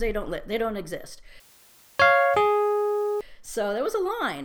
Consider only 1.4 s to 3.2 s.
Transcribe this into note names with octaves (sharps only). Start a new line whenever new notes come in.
C#5 F5
G#4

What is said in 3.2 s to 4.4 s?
So there was a line.